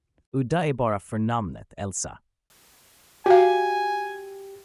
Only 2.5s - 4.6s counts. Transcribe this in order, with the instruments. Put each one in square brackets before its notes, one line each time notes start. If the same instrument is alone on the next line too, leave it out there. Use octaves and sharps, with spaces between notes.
[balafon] F#4 F5 [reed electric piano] G4 [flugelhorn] G#5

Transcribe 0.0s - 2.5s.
Udda är bara för namnet, Elsa.